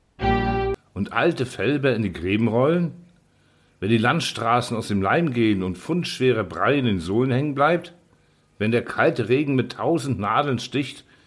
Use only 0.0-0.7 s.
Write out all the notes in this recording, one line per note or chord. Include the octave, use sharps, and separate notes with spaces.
A#1 A#2 G3 G4